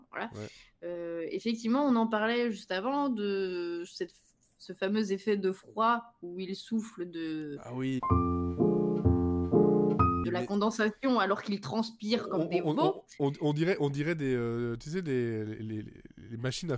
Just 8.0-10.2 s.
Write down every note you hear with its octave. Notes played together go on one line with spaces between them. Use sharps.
C6
F2 D6
D3 F3 G#3
F2
D3 F3 G#3
F2 D#6